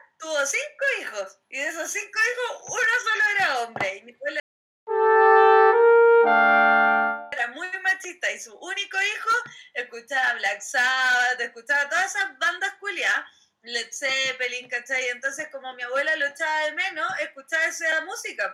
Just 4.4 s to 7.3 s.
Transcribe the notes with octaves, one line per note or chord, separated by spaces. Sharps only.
G4 A4
A#4
A3 D4 F5 G5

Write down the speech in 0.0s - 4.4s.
tuvo cinco hijos y de esos cinco hijos uno solo era hombre y mi abuela